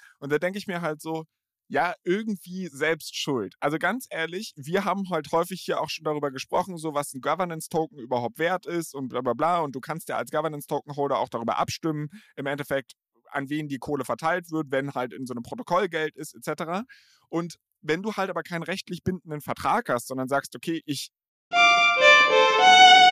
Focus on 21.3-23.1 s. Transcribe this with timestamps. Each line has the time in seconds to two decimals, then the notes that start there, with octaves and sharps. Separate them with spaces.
21.53 F5 D6
21.97 C5 D5
22.30 A4 C5
22.61 F#5